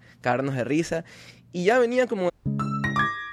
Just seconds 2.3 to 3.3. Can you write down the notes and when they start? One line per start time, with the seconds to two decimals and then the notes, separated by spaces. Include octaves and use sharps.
2.46 C#3 G#3
2.59 E6
2.84 A#6
2.96 D6 G#6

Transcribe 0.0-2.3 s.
cagarnos de risa. Y ya venía como